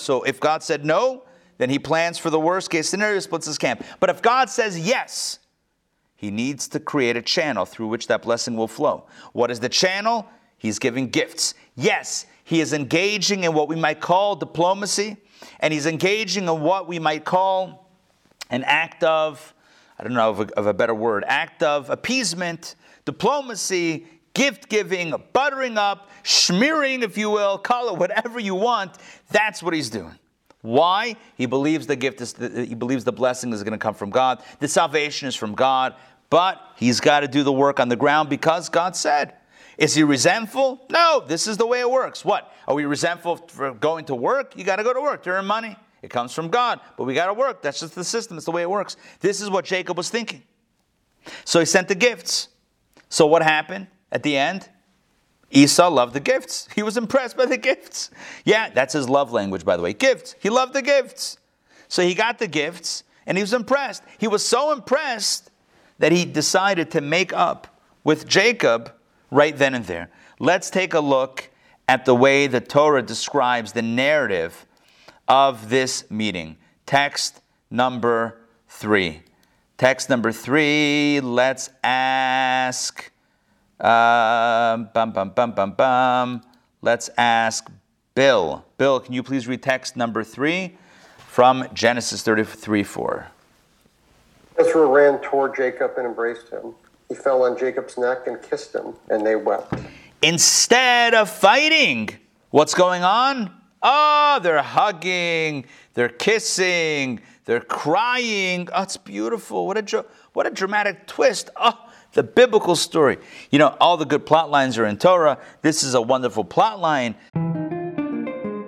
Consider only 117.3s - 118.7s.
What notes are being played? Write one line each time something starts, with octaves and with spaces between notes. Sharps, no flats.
E3
D#4
F4
D4
A#3
C5
G#3